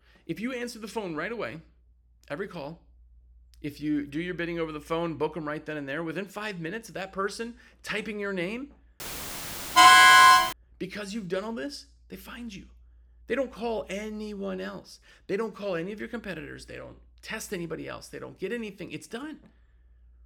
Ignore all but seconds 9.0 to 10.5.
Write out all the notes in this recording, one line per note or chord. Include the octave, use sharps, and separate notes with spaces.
E4 F#5 C6